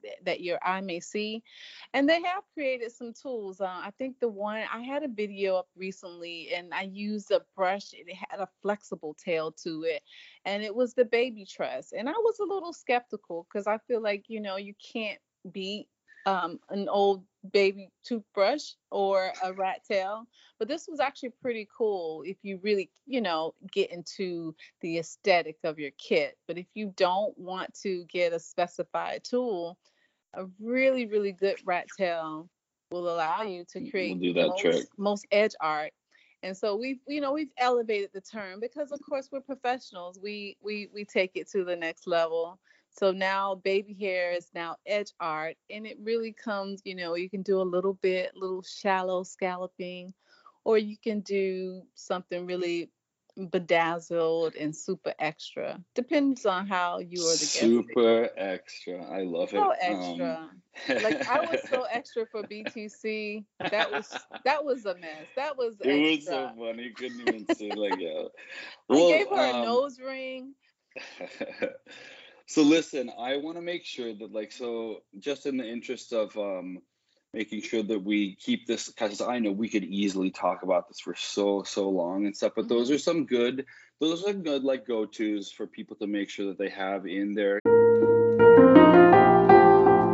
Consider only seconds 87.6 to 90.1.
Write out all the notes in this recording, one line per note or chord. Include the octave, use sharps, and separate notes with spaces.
A2 A#4
A2 A#4
A#1 A#4
C4
F3 D#4
F4
A#1 G4
F3 G4
A2 G4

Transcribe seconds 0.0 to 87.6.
that your eye may see and they have created some tools uh, i think the one i had a video up recently and i used a brush it had a flexible tail to it and it was the baby tress and i was a little skeptical because i feel like you know you can't beat um, an old baby toothbrush or a rat tail. But this was actually pretty cool if you really, you know, get into the aesthetic of your kit. But if you don't want to get a specified tool, a really, really good rat tail will allow you to create we'll do that most, trick. most edge art. And so we've, you know, we've elevated the term because of course we're professionals. We we we take it to the next level. So now baby hair is now edge art and it really comes, you know, you can do a little bit, little shallow scalloping, or you can do something really bedazzled and super extra. Depends on how you are the guest. Super extra. I love so it. So extra. Um, like I was so extra for BTC. That was that was a mess. That was It was so funny. You couldn't even see like yeah. I gave her a um, nose ring. so listen, I want to make sure that like so just in the interest of um making sure that we keep this because I know we could easily talk about this for so so long and stuff, but those Mm-hmm. are some good those are good like go-tos for people to make sure that they have in their